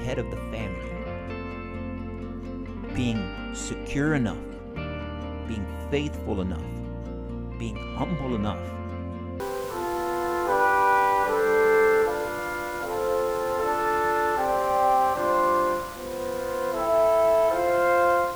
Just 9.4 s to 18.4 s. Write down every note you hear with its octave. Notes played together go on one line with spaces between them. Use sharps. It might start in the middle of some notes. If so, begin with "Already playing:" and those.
Already playing: C4 G4 B4
B3 F4 A4
D4 G4 B4
G3 D4 A4 C5
D4 F4 B4 F5
C4 F4 A4 C5
D4 F4 A4
C4 G4 D5 G5
G3 D4 F4 C5
B3 F4 C5
E4 A4 E5 G5
F4 C5 F5